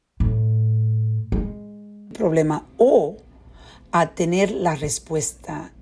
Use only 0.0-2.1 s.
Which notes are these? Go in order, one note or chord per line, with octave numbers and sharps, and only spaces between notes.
A2
G#3